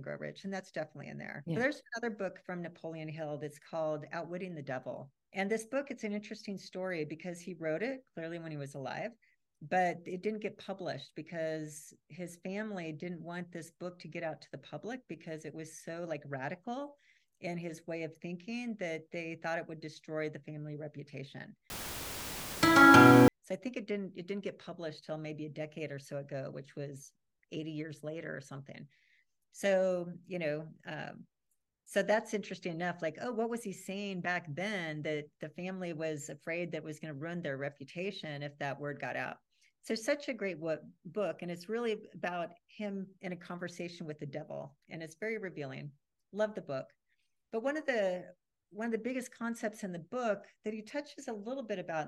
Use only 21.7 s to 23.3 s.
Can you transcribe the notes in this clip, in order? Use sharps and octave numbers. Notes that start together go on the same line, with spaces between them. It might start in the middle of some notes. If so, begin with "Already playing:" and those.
E4
C#4
B2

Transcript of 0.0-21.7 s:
Grow Rich, and that's definitely in there. Yeah. But there's another book from Napoleon Hill that's called Outwitting the Devil. And this book, it's an interesting story because he wrote it clearly when he was alive, but it didn't get published because his family didn't want this book to get out to the public because it was so like radical in his way of thinking that they thought it would destroy the family reputation.